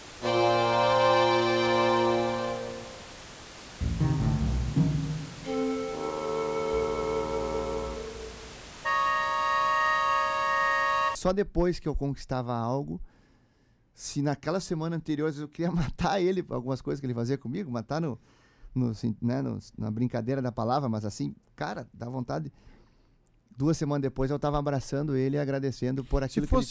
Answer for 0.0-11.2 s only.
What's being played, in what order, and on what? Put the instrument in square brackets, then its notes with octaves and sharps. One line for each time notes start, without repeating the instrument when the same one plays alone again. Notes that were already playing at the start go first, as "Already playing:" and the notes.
[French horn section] A#2 [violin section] C5 D5 G5
[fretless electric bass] A1 D2
C3 D#3
G#1 A2 D3
B1
D#3 F3 C#4
[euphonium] C4 [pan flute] A4
[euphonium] D#2
[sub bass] A#1
[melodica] C#5 D#5 A#5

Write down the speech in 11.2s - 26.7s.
só depois que eu conquistava algo, se naquela semana anterior eu queria matar ele, algumas coisas que ele fazia comigo, matar no, no, assim, né, no, na brincadeira da palavra, mas assim, cara, dá vontade duas semanas depois eu estava abraçando ele e agradecendo por aquilo fosse,